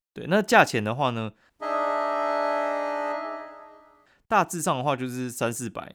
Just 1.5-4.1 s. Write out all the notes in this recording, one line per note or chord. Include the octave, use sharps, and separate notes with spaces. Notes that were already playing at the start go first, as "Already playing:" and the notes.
D4 D#4 G#4 D#5 E5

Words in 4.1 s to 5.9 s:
大致上的话就是三四百。